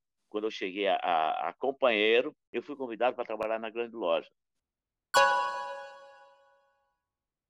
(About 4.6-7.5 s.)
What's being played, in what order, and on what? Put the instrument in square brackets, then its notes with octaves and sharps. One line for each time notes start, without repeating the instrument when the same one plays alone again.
[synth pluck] C#5 G#5 B5 C#6 F#6